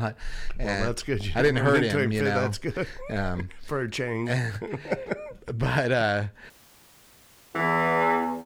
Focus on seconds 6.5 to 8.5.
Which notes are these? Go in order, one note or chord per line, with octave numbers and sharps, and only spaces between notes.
E2 E3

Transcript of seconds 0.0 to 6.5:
lot. And that's good. You I didn't hurt him, him, you know. That's good. Um, For a change. but uh,